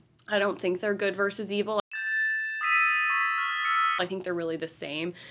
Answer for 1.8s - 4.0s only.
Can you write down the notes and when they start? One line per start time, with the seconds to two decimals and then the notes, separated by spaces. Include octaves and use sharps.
1.92 G6 A6 E7
2.61 D#6 E6 B6 D#7
3.10 C#6 G#6 B6
3.38 F6 A6
3.63 E6 C#7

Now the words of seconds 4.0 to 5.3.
I think they're really the same,